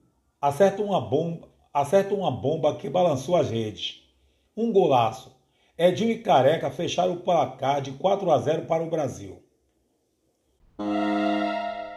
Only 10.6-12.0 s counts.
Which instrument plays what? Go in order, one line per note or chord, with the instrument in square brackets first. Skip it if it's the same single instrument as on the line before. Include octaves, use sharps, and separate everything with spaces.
[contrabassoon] G#2 [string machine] E5 F5 A#5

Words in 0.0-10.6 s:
Acerta uma bomba, acerta uma bomba que balançou as redes. Um golaço. Edinho e Careca fecharam o placar de 4 a 0 para o Brasil.